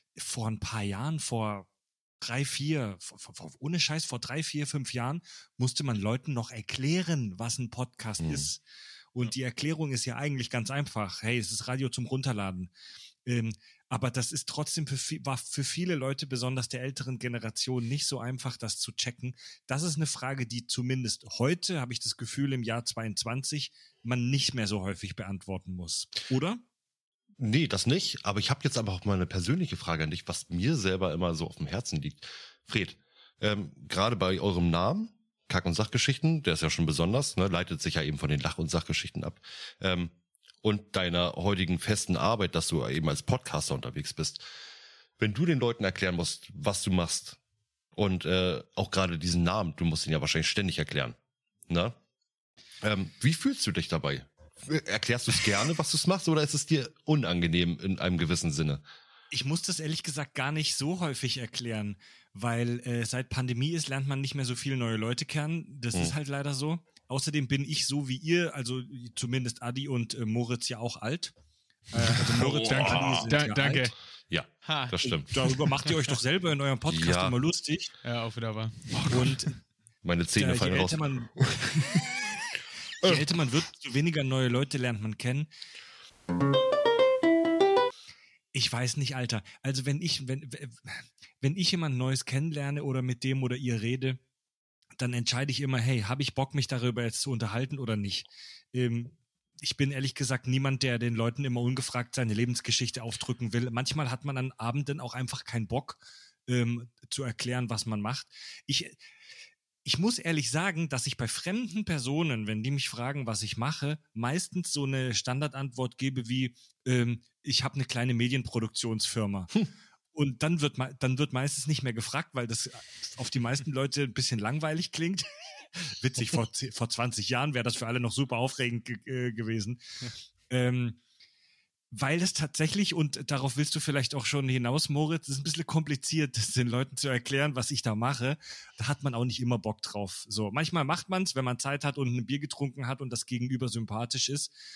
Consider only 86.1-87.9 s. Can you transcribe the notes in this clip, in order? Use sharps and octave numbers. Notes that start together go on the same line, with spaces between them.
F2
C#3
C5
D5
A#4
C5
E4
E4
G4
B4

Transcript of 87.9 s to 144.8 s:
Ich weiß nicht, Alter. Also wenn ich, wenn, wenn ich jemand Neues kennenlerne oder mit dem oder ihr rede, dann entscheide ich immer, hey, habe ich Bock, mich darüber jetzt zu unterhalten oder nicht? Ähm, ich bin ehrlich gesagt niemand, der den Leuten immer ungefragt seine Lebensgeschichte aufdrücken will. Manchmal hat man an Abenden auch einfach keinen Bock ähm, zu erklären, was man macht. Ich, ich muss ehrlich sagen, dass ich bei fremden Personen, wenn die mich fragen, was ich mache, meistens so eine Standardantwort gebe wie, ähm, ich habe eine kleine Medienproduktionsfirma. Und dann wird, dann wird meistens nicht mehr gefragt, weil das auf die meisten Leute ein bisschen langweilig klingt. Witzig, vor, vor 20 Jahren wäre das für alle noch super aufregend ge äh, gewesen. Ähm, weil es tatsächlich, und darauf willst du vielleicht auch schon hinaus, Moritz, ist ein bisschen kompliziert, das den Leuten zu erklären, was ich da mache. Da hat man auch nicht immer Bock drauf. So, manchmal macht man es, wenn man Zeit hat und ein Bier getrunken hat und das Gegenüber sympathisch ist.